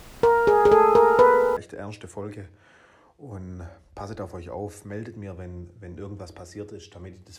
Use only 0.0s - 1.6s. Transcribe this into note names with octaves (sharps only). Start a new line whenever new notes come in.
A#4
G#4
G#4
A4
A#4
B4